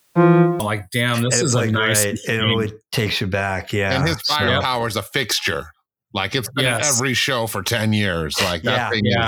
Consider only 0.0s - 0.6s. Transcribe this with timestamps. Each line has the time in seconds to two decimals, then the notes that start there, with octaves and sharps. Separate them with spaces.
0.16 E3 F3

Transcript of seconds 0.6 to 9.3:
I'm like, damn, this it is a nice. great. It really takes you back. Yeah, and his So- firepower is a fixture. Like it's been Yes. every show for ten years. Like that Yeah. thing Yeah.